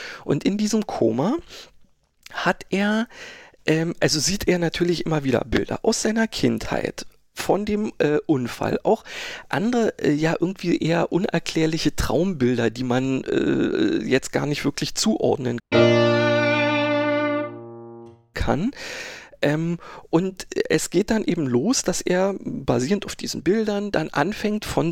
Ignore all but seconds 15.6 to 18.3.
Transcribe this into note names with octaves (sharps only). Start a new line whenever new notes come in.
A#2 D4 A#4 D#5